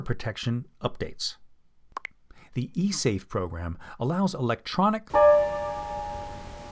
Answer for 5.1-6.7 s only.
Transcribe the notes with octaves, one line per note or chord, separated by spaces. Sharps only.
D5 G#5 A#5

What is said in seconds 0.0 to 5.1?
Protection updates. The eSafe program allows electronic